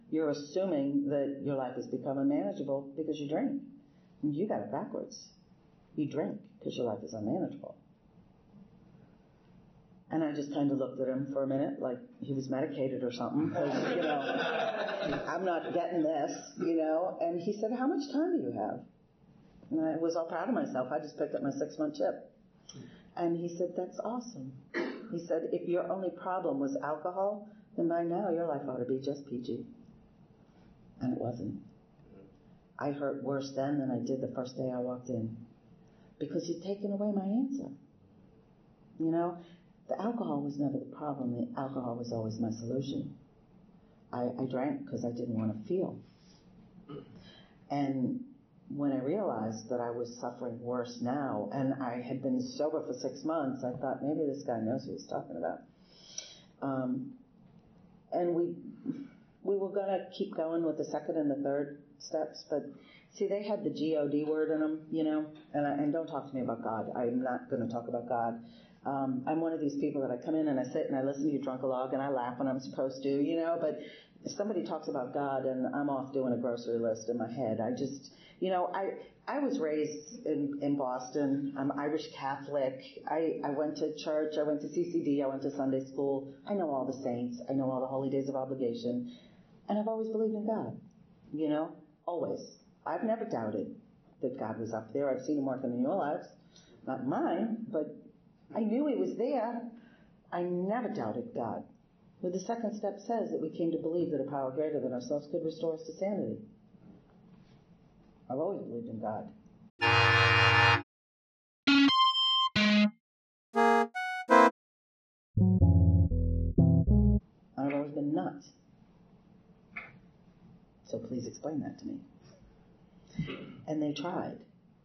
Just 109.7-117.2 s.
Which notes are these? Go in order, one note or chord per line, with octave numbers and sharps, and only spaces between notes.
G2 A#2 A#4 G#5 A#5 A6
C#4
C6
G#3
A#3 G#4
F#5
A#3 C4 E4 B4 C5
G#2 F#3
F2 G#2 E3 C#4
E1 E2
F#2 B2 E3 C4
C2 B2 G#3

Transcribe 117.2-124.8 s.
I've always been nuts. So please explain that to me. And they tried.